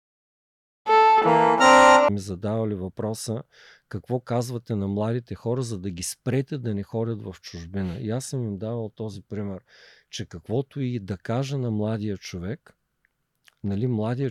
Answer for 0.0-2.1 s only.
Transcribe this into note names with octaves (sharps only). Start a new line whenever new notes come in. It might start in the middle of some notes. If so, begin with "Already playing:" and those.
A4
E3 A#3
C4 D4 A#5 F6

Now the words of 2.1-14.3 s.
ми задавали въпроса какво казвате на младите хора, за да ги спрете да не ходят в чужбина. И аз съм им давал този пример, че каквото и да кажа на младия човек, нали, младия